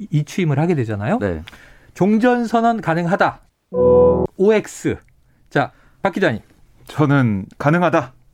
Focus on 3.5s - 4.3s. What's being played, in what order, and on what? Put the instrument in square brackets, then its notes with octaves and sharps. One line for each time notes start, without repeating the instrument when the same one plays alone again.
[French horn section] E2 B2 F#3 B4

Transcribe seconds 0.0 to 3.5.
이 취임을 하게 되잖아요. 네. 종전 선언 가능하다.